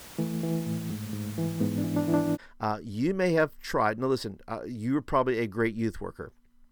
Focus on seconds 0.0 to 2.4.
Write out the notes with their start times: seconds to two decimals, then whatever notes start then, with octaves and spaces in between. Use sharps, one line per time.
0.18 E3 A3
0.43 E3
0.66 A2
0.90 G#2
1.13 G#2
1.38 E3
1.60 G#2 B3
1.78 D4
1.84 E3
1.96 D4
2.07 E3 E4
2.14 D4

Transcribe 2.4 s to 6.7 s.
Uh, you may have tried, now listen, uh, you're probably a great youth worker.